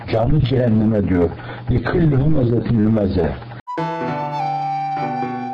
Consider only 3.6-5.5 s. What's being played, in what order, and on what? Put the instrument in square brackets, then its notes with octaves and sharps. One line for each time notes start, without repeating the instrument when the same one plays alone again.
[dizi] B5
[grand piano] E3 [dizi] A5
[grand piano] B2
D3
[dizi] A5
G5
[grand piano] D3
B2
B2